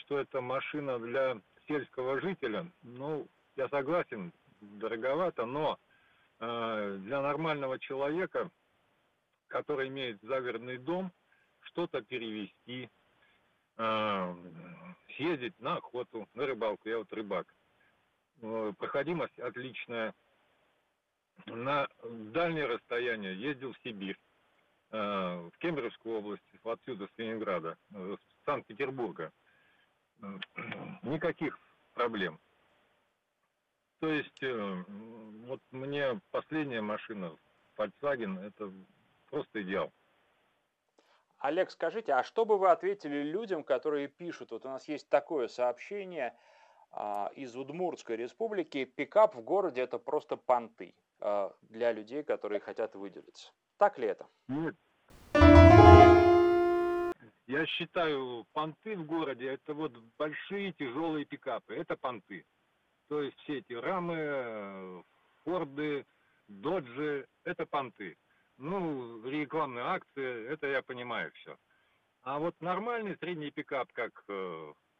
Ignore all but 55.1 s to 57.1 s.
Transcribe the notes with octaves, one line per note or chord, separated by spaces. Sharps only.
D4
E2 E4
F2 E4
G#2 F4
G#4
F2 F4
G#4
F4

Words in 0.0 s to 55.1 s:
что это машина для сельского жителя, ну, я согласен, дороговато, но э, для нормального человека, который имеет загородный дом, что-то перевести, э, съездить на охоту, на рыбалку, я вот рыбак. Э, проходимость отличная. На дальнее расстояние ездил в Сибирь, э, в Кемеровскую область, отсюда, с Ленинграда, э, Санкт-Петербурга. Никаких проблем. То есть, э, вот мне последняя машина, Volkswagen, это просто идеал. Олег, скажите, а что бы вы ответили людям, которые пишут, вот у нас есть такое сообщение а, из Удмуртской республики, пикап в городе это просто понты а, для людей, которые хотят выделиться. Так ли это? Нет,